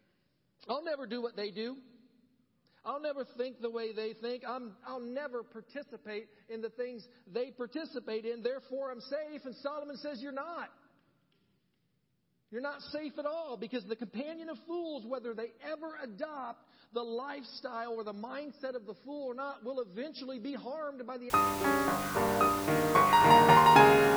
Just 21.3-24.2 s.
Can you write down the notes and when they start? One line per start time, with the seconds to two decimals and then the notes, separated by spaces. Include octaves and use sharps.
21.33 G2 D#6
21.61 G3 C#4
21.87 G1
22.15 G2 G3 A#3
22.41 G2 D#6
22.68 D#3 A#3
22.95 G1 C#6
23.13 A#5
23.21 G2 D#3 A#3
23.30 A#5
23.48 D#2 A#5
23.57 C6
23.66 A#5
23.76 C#3 G#3 G#5